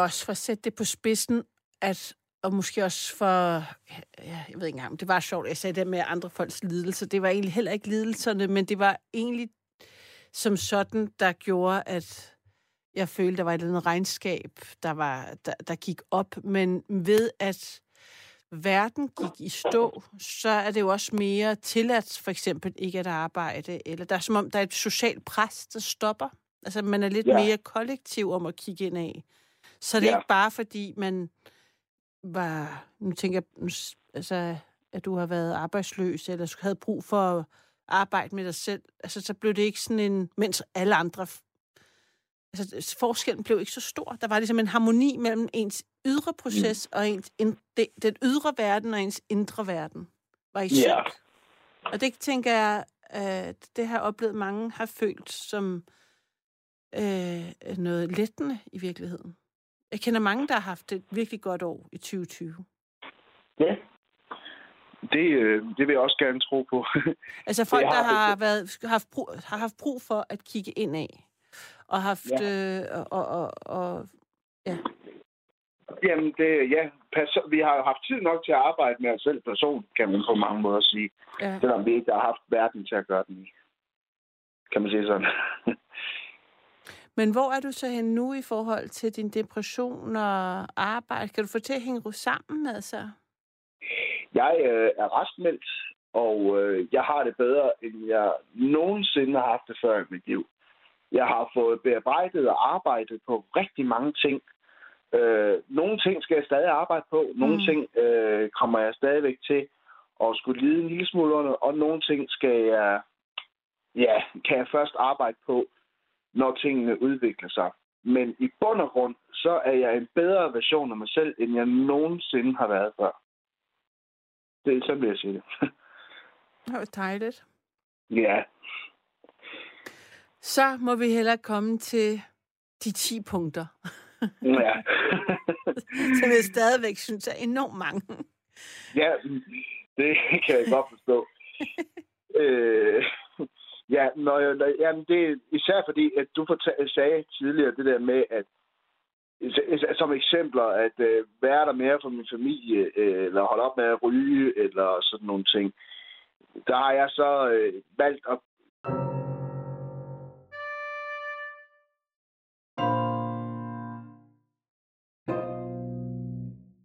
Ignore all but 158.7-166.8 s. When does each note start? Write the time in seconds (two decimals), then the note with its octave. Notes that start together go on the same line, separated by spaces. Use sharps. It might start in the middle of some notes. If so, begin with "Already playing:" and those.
158.84 F#1 C3 G4 C#5 A#5 E6
160.53 D5
162.77 A#2 D3 C5 F5 B5 F7
165.28 B1 F4 C5 D#5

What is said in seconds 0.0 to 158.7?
også for at sætte det på spidsen, at og måske også for, ja, jeg ved ikke engang, det var sjovt, jeg sagde det med andre folks lidelser. Det var egentlig heller ikke lidelserne, men det var egentlig som sådan, der gjorde, at jeg følte, der var et eller andet regnskab, der, var, der, der gik op. Men ved at verden gik i stå, så er det jo også mere tilladt for eksempel ikke at arbejde, eller der er som om, der er et socialt pres, der stopper. Altså, man er lidt ja. mere kollektiv om at kigge ind af. Så det er ja. ikke bare fordi, man var, nu tænker jeg, altså, at du har været arbejdsløs, eller havde brug for at arbejde med dig selv. Altså, så blev det ikke sådan en, mens alle andre altså, forskellen blev ikke så stor. Der var ligesom en harmoni mellem ens ydre proces mm. og ens, in, de, den ydre verden og ens indre verden var i synk. Yeah. Og det tænker jeg, at det har oplevet mange har følt som øh, noget lettende i virkeligheden. Jeg kender mange, der har haft et virkelig godt år i 2020. Ja, det, øh, det vil jeg også gerne tro på. altså folk, har, der har, været, haft brug, har haft brug for at kigge ind af og haft... Ja. Øh, og, og, og, ja. Jamen, det, ja, perso- vi har jo haft tid nok til at arbejde med os selv person, kan man på mange måder sige. Ja. Selvom vi ikke har haft verden til at gøre den i. Kan man sige sådan. Men hvor er du så hen nu i forhold til din depression og arbejde? Kan du få til at hænge sammen, altså? Jeg øh, er restmeldt, og øh, jeg har det bedre, end jeg nogensinde har haft det før i mit liv. Jeg har fået bearbejdet og arbejdet på rigtig mange ting. Øh, nogle ting skal jeg stadig arbejde på. Nogle mm. ting øh, kommer jeg stadigvæk til at skulle lide en lille smule under. Og nogle ting skal jeg, ja, kan jeg først arbejde på, når tingene udvikler sig. Men i bund og grund, så er jeg en bedre version af mig selv, end jeg nogensinde har været før. Det er sådan, vil jeg sige det. Det var dejligt. Ja. Så må vi hellere komme til de 10 punkter. Ja. Som jeg stadigvæk synes er enormt mange. Ja, det kan jeg godt forstå. øh, ja, når jeg, når, jamen det er især fordi, at du sagde tidligere det der med, at som eksempler, at øh, være der mere for min familie, øh, eller holde op med at ryge, eller sådan nogle ting. Der har jeg så øh, valgt at